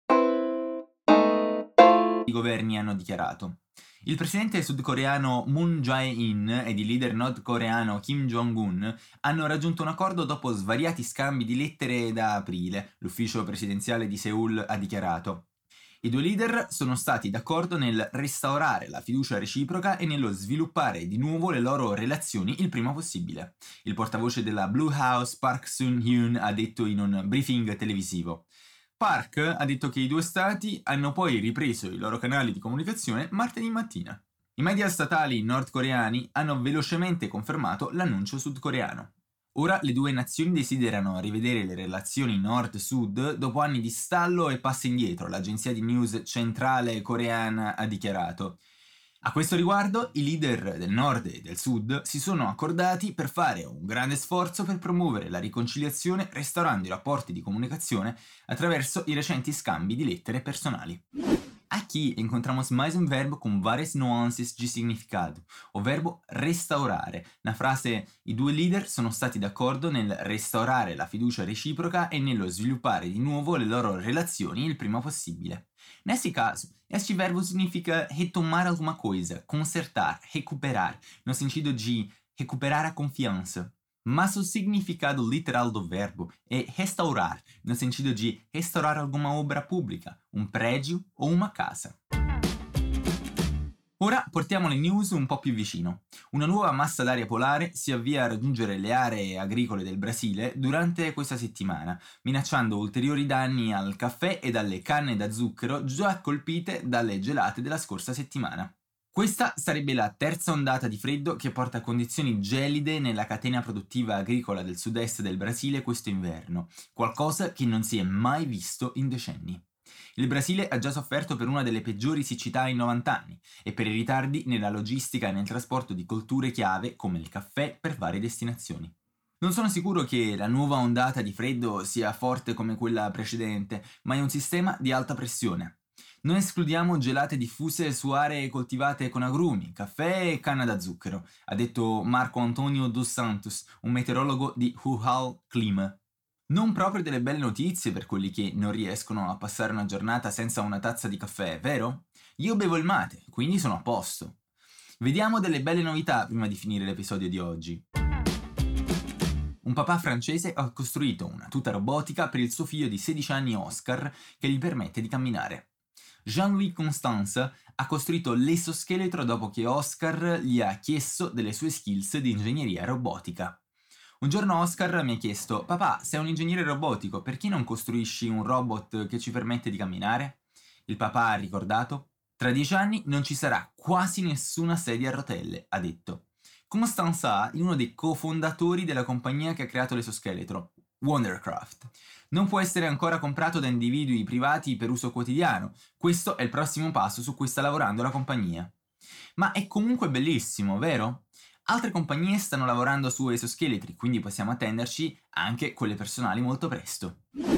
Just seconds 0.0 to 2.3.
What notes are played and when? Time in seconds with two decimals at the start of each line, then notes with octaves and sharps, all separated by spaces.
0.10 C4 E4 B4
1.08 G#3 A3 B3 D#4
1.78 A3 E4 F4 C5 F5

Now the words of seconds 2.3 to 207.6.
i governi hanno dichiarato. Il presidente sudcoreano Moon Jae-in ed il leader nordcoreano Kim Jong-un hanno raggiunto un accordo dopo svariati scambi di lettere da aprile, l'ufficio presidenziale di Seoul ha dichiarato. I due leader sono stati d'accordo nel restaurare la fiducia reciproca e nello sviluppare di nuovo le loro relazioni il prima possibile. Il portavoce della Blue House, Park Sun-hyun, ha detto in un briefing televisivo. Park ha detto che i due stati hanno poi ripreso i loro canali di comunicazione martedì mattina. I media statali nordcoreani hanno velocemente confermato l'annuncio sudcoreano. Ora le due nazioni desiderano rivedere le relazioni nord-sud dopo anni di stallo e passi indietro, l'agenzia di news centrale coreana ha dichiarato. A questo riguardo, i leader del nord e del sud si sono accordati per fare un grande sforzo per promuovere la riconciliazione restaurando i rapporti di comunicazione attraverso i recenti scambi di lettere personali. Aqui encontramos mais um verbo com várias nuances de significado, o verbo restaurare. Na frase i due leader sono stati d'accordo nel restaurare la fiducia reciproca e nello sviluppare di nuovo le loro relazioni il prima possibile. Nesse caso, este verbo significa retomar alguma coisa, consertar, recuperar, no sentido de recuperar a confiança. Mas o significado literal do verbo é restaurar, no sentido de restaurar alguma obra pubblica, un prédio o una casa. Ora portiamo le news un po' più vicino. Una nuova massa d'aria polare si avvia a raggiungere le aree agricole del Brasile durante questa settimana, minacciando ulteriori danni al caffè e alle canne da zucchero già colpite dalle gelate della scorsa settimana. Questa sarebbe la terza ondata di freddo che porta a condizioni gelide nella catena produttiva agricola del sud-est del Brasile questo inverno, qualcosa che non si è mai visto in decenni. Il Brasile ha già sofferto per una delle peggiori siccità in 90 anni e per i ritardi nella logistica e nel trasporto di colture chiave come il caffè per varie destinazioni. Non sono sicuro che la nuova ondata di freddo sia forte come quella precedente, ma è un sistema di alta pressione. Non escludiamo gelate diffuse su aree coltivate con agrumi, caffè e canna da zucchero, ha detto Marco Antonio dos Santos, un meteorologo di Huhal Clima. Non proprio delle belle notizie per quelli che non riescono a passare una giornata senza una tazza di caffè, vero? Io bevo il mate, quindi sono a posto. Vediamo delle belle novità prima di finire l'episodio di oggi. Un papà francese ha costruito una tuta robotica per il suo figlio di 16 anni Oscar che gli permette di camminare. Jean-Louis Constance ha costruito l'esoscheletro dopo che Oscar gli ha chiesto delle sue skills di ingegneria robotica. Un giorno Oscar mi ha chiesto, papà, sei un ingegnere robotico, perché non costruisci un robot che ci permette di camminare? Il papà ha ricordato, tra dieci anni non ci sarà quasi nessuna sedia a rotelle, ha detto. Constanza è uno dei cofondatori della compagnia che ha creato l'esoscheletro, Wondercraft. Non può essere ancora comprato da individui privati per uso quotidiano, questo è il prossimo passo su cui sta lavorando la compagnia. Ma è comunque bellissimo, vero? Altre compagnie stanno lavorando su esoscheletri, quindi possiamo attenderci anche quelle personali molto presto.